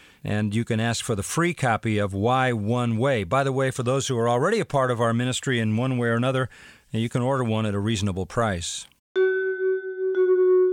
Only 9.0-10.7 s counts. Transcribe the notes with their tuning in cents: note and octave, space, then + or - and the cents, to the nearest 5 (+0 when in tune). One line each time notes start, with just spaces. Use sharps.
F#4 +35
F#4 -10